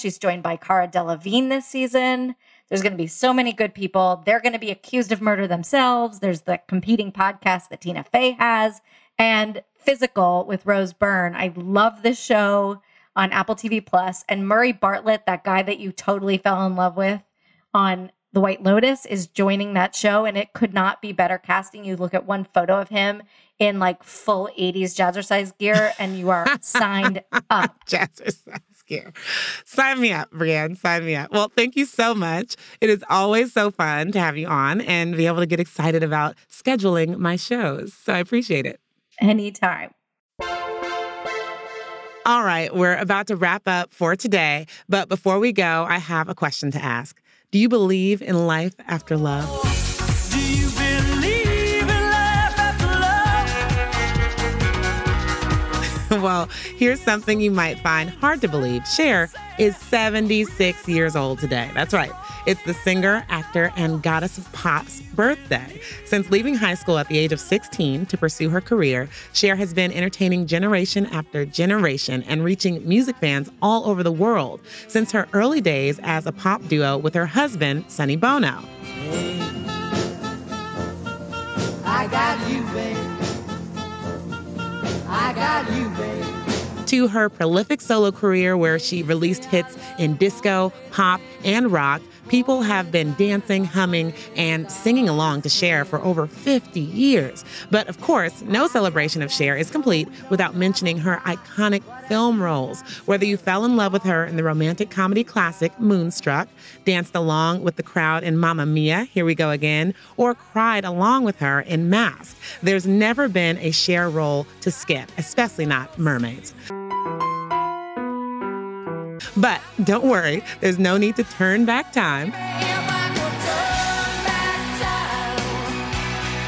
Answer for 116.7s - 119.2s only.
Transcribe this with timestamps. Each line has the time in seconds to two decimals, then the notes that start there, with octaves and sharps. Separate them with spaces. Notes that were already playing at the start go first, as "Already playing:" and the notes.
Already playing: G3
116.91 B5
117.05 E3
117.20 C6
117.50 F4 B5
117.97 B3
118.41 G3
118.87 E3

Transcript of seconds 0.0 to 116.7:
She's joined by Cara Delevingne this season. There's going to be so many good people. They're going to be accused of murder themselves. There's the competing podcast that Tina Fey has and Physical with Rose Byrne. I love this show on Apple TV And Murray Bartlett, that guy that you totally fell in love with on The White Lotus, is joining that show. And it could not be better casting. You look at one photo of him in like full 80s jazzercise gear, and you are signed up. jazzercise gear. Sign me up, Breanne. Sign me up. Well, thank you so much. It is always so fun to have you on and be able to get excited about scheduling my shows. So I appreciate it. Anytime. All right, we're about to wrap up for today. But before we go, I have a question to ask. Do you believe in life after love? Do you believe in life after love? well, here's something you might find hard to believe. Cher is 76 years old today. That's right. It's the singer, actor, and goddess of pop's birthday. Since leaving high school at the age of 16 to pursue her career, Cher has been entertaining generation after generation and reaching music fans all over the world since her early days as a pop duo with her husband, Sonny Bono. I got you, babe. I got you, babe. To her prolific solo career, where she released hits in disco, pop, and rock, People have been dancing, humming, and singing along to Cher for over 50 years. But of course, no celebration of Cher is complete without mentioning her iconic film roles. Whether you fell in love with her in the romantic comedy classic Moonstruck, danced along with the crowd in Mamma Mia, Here We Go Again, or cried along with her in Mask, there's never been a Cher role to skip, especially not Mermaids.